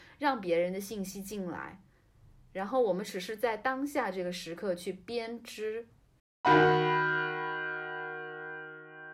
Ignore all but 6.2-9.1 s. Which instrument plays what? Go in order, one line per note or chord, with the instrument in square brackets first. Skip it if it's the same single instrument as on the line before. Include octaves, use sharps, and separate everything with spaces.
[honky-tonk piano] D#3 F#4 B5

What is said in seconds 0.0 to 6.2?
让别人的信息进来，然后我们只是在当下这个时刻去编织，